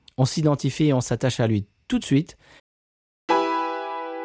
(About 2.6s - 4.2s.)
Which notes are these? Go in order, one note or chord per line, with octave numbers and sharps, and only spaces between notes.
E4 G4 B4 G#5 B5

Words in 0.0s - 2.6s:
On s'identifie et on s'attache à lui tout de suite.